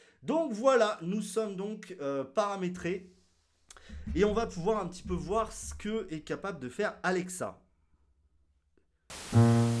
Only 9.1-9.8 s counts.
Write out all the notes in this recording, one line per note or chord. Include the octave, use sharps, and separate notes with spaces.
A#2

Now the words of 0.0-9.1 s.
Donc voilà, nous sommes donc euh, paramétrés. Et on va pouvoir un petit peu voir ce que est capable de faire Alexa.